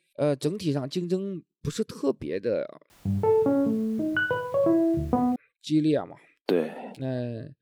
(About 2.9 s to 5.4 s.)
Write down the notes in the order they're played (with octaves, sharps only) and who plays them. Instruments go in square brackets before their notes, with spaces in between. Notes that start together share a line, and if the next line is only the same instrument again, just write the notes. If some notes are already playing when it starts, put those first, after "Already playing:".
[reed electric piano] G2
A4
C#4
A3
D#4
F#6
B4
C#5
E4
D2
B3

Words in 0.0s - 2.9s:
呃整体上竞争不是特别的